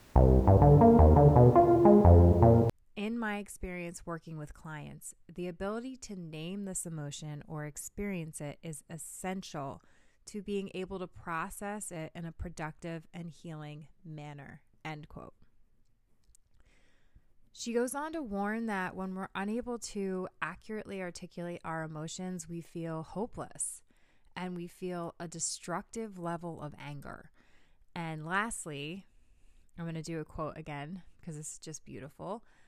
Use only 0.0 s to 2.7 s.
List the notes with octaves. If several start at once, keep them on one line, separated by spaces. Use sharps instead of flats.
C2
G2
D3
A#3
D#2
D3
B2
F4
G#3
F2
A#2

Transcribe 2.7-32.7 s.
in my experience working with clients, the ability to name this emotion or experience it is essential to being able to process it in a productive and healing manner. End quote. She goes on to warn that when we're unable to accurately articulate our emotions, we feel hopeless and we feel a destructive level of anger. And lastly, I'm going to do a quote again because it's just beautiful.